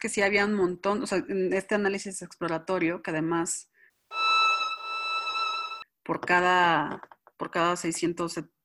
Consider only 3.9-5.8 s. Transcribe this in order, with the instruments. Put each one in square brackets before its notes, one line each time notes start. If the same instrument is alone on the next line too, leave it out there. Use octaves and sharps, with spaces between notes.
[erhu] E6
E6